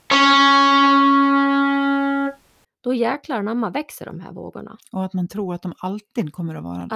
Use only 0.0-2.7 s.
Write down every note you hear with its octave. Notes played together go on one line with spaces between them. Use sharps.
C#4 C#5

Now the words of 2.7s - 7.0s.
då jäklar anamma växer de här vågorna. Och att man tror att de alltid kommer att vara där.